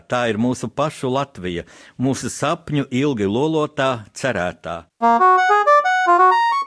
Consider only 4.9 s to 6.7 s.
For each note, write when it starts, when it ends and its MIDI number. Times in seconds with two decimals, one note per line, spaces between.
5.02 5.17 58
5.20 5.36 66
5.37 5.49 78
5.50 5.62 68
5.67 5.79 74
5.85 6.05 78
6.07 6.17 65
6.19 6.30 66
6.31 6.51 82
6.52 6.61 85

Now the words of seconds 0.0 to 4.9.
tā ir mūsu pašu Latvija, mūsu sapņu ilgi lolotā, cerētā.